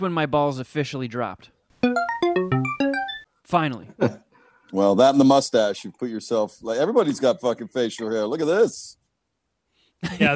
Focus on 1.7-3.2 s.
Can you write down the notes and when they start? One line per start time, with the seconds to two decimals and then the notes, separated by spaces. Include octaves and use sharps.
1.83 B3
1.96 F5
2.09 A#5
2.22 F4
2.36 F#3
2.52 C3
2.65 D6
2.80 C#4
2.94 G5
3.08 A6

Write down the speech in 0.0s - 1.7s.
when my balls officially dropped.